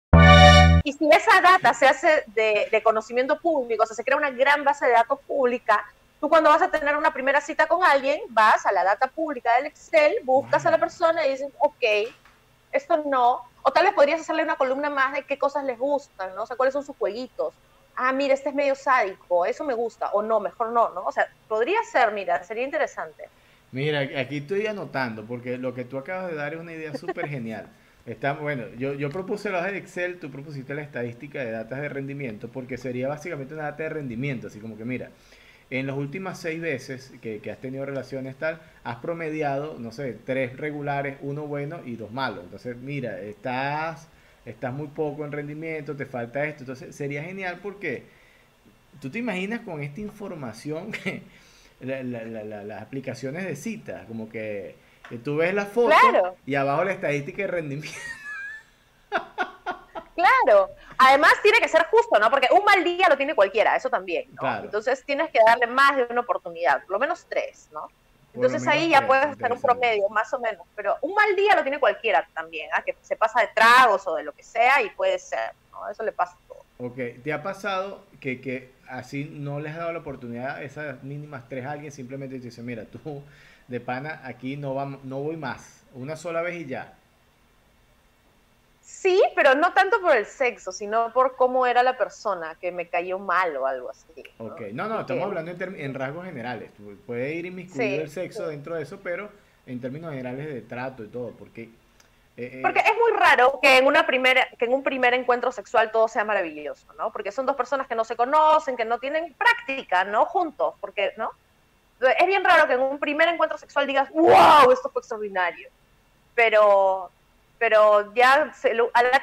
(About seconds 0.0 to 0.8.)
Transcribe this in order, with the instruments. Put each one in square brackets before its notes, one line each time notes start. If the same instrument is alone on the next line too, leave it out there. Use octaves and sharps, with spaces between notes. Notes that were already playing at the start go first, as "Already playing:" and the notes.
[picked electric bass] E2 [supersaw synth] D5 F#5 A#6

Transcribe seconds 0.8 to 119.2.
y si esa data se hace de, de conocimiento público, o sea, se crea una gran base de datos pública, Tú cuando vas a tener una primera cita con alguien, vas a la data pública del Excel, buscas a la persona y dices, ok, esto no. O tal vez podrías hacerle una columna más de qué cosas les gustan, ¿no? O sea, cuáles son sus jueguitos. Ah, mira, este es medio sádico, eso me gusta. O no, mejor no, ¿no? O sea, podría ser, mira, sería interesante. Mira, aquí estoy anotando, porque lo que tú acabas de dar es una idea súper genial. Está, bueno, yo, yo propuse la hoja de Excel, tú propusiste la estadística de datos de rendimiento, porque sería básicamente una data de rendimiento, así como que mira, en las últimas seis veces que, has tenido relaciones tal, has promediado, no sé, tres regulares, uno bueno y dos malos. Entonces, mira, estás, estás muy poco en rendimiento, te falta esto. Entonces, sería genial porque tú te imaginas con esta información que las aplicaciones de citas, como que, tú ves la foto y abajo la estadística de rendimiento. Claro, además tiene que ser justo, ¿no? Porque un mal día lo tiene cualquiera, eso también, ¿no? Entonces tienes que darle más de una oportunidad, por lo menos tres, ¿no? Entonces ahí ya puedes hacer un promedio, más o menos. Pero un mal día lo tiene cualquiera también, ¿ah? que se pasa de tragos o de lo que sea y puede ser, ¿no? Eso le pasa a todo. Ok, ¿te ha pasado que, que así no les has dado la oportunidad, esas mínimas tres a alguien, simplemente te dice, mira, tú de pana aquí no, vamos, no voy más, una sola vez y ya? Sí, pero no tanto por el sexo, sino por cómo era la persona, que me cayó mal o algo así. ¿no? Ok, no, no, estamos hablando en, rasgos generales. Puede ir inmiscuido el sexo dentro de eso, pero en términos generales de trato y todo, porque... Eh, porque es muy raro que en, una primera, que en un primer encuentro sexual todo sea maravilloso, ¿no? Porque son dos personas que no se conocen, que no tienen práctica, ¿no? Juntos, porque, ¿no? Es bien raro que en un primer encuentro sexual digas, wow, esto fue extraordinario. Pero pero ya a la